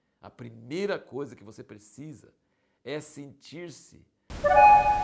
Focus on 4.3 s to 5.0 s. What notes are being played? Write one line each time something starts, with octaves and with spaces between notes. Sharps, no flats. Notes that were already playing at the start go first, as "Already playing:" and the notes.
D5
F#5
G#5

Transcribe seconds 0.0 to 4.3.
A primeira coisa que você precisa é sentir-se